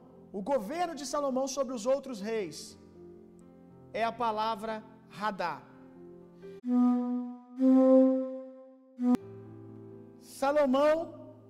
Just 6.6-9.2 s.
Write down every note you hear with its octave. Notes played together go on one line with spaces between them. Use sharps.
B3
C4
B3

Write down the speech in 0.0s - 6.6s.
o governo de Salomão sobre os outros reis, é a palavra Radá.